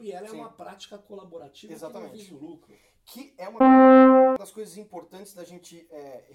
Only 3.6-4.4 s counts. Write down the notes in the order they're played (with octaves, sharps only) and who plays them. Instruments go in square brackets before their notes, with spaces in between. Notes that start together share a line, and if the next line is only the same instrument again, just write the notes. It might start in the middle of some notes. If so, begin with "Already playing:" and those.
Already playing: [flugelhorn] C4